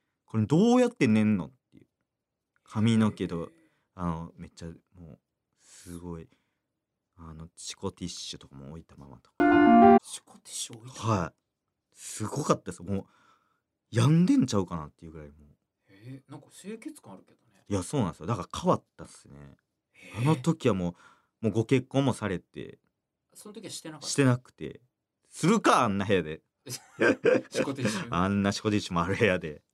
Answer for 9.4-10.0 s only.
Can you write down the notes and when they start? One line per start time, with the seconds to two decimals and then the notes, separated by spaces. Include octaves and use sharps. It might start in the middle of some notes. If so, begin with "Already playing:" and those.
Already playing: D4 F4
9.52 F4
9.67 A#3
9.82 G4